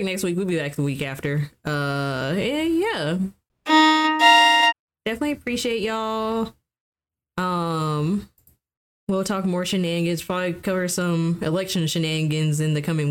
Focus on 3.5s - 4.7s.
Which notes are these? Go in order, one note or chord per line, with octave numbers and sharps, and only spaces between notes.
D#4
F5 A#5